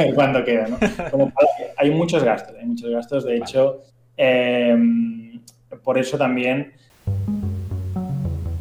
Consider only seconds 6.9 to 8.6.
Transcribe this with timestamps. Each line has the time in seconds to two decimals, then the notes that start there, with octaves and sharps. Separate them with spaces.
7.07 G2
7.28 G#3
7.43 F#2
7.71 F#2
7.96 F#3
8.09 C#3
8.25 E2
8.45 E2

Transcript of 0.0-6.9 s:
Cuánto queda, ¿no? Como hay muchos gastos, hay muchos gastos. De hecho, eh, por eso también